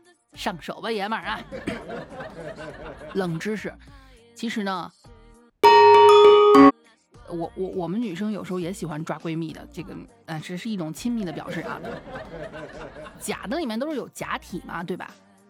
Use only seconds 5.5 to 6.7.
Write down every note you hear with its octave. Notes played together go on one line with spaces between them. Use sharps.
G#4 A#5
G#4
D#6
G#4
C#4 C#6